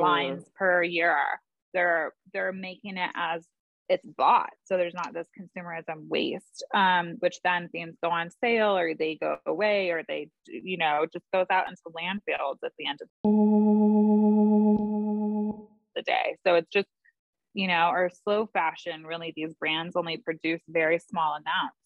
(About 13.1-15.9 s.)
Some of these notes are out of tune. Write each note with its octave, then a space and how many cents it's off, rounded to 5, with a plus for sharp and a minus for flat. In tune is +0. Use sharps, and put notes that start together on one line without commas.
G#3 +30
G#3 +25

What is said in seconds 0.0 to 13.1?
lines per year. They're they're making it as it's bought. So there's not this consumerism waste, um, which then things go on sale or they go away or they, you know, just goes out into landfills at the end of